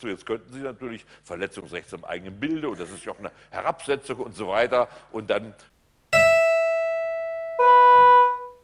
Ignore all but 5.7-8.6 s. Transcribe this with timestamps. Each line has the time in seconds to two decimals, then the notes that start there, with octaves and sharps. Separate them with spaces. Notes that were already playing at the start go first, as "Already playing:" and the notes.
6.13 E5
7.59 B4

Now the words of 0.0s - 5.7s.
So, jetzt könnten Sie natürlich Verletzungsrecht am eigenen Bilde und das ist ja auch eine Herabsetzung und so weiter und dann